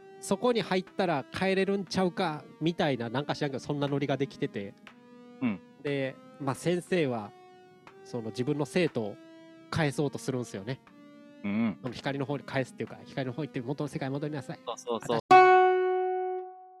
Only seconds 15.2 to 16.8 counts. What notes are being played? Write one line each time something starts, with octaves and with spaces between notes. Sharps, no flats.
F#4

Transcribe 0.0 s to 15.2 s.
そこに入ったら帰れるんちゃうかみたいななんか知らんけどそんなノリができてて、うん。で、まあ、先生はその自分の生徒を返そうとするんですよね。うん。光の方に返すっていうか光の方行って元の世界に戻りなさい、そうそうそうそう。